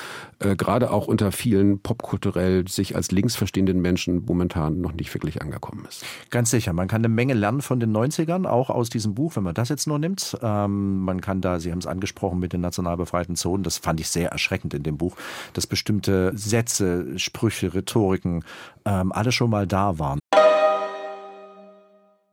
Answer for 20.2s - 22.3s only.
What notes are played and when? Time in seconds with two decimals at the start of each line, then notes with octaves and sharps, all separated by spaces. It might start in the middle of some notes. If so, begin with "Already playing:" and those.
20.33 G3 D#5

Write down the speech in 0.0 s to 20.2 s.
äh, gerade auch unter vielen popkulturell sich als links verstehenden Menschen momentan noch nicht wirklich angekommen ist. Ganz sicher. Man kann eine Menge lernen von den 90ern, auch aus diesem Buch, wenn man das jetzt nur nimmt. Ähm, man kann da, Sie haben es angesprochen mit den national befreiten Zonen, das fand ich sehr erschreckend in dem Buch, dass bestimmte Sätze, Sprüche, Rhetoriken ähm, alle schon mal da waren.